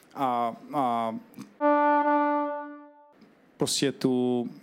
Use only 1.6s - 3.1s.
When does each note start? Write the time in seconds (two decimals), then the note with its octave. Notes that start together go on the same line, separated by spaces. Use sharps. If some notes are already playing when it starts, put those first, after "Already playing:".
Already playing: D4
2.03 D4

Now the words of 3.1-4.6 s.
prostě tu,